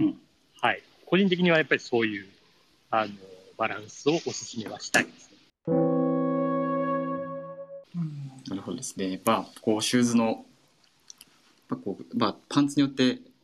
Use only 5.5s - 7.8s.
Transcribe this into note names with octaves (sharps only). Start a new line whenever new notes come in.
E3 C4 C#5